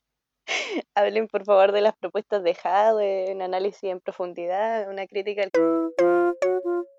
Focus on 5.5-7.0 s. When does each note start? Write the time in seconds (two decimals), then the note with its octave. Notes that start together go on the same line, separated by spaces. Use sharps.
5.54 E4 B4
5.98 F4 C5
6.42 F#4 C#5
6.64 F4